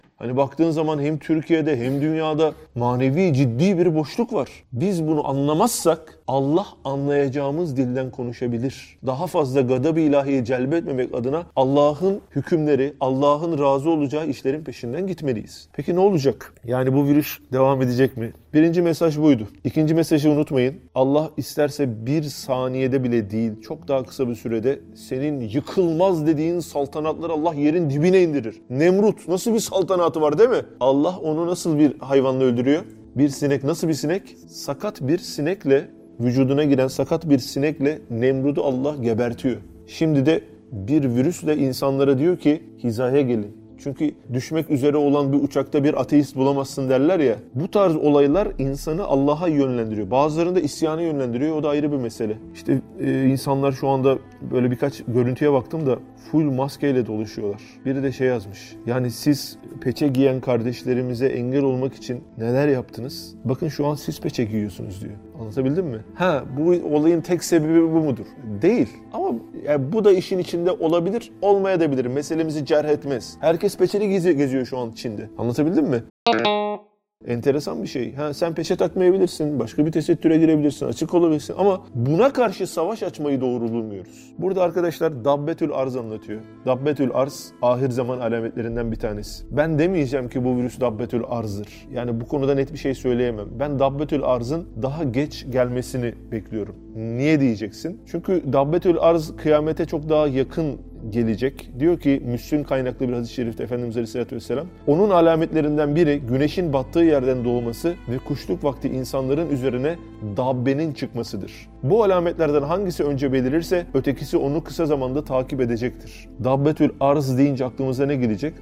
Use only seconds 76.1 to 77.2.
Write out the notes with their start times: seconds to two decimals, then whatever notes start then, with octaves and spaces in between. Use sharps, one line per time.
76.27 A#3
76.33 A2
76.39 A#2
76.45 G#3